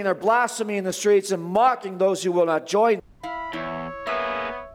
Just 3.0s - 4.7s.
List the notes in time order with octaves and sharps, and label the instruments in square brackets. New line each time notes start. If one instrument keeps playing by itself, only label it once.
[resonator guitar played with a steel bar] E4 F5 [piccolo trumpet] B5
[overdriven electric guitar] E2 [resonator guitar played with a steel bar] E4 [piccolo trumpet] C#5
[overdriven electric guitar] A#3 G#4 [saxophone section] B3 [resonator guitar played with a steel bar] E5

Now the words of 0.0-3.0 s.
their blasphemy in the streets and mocking those who will not join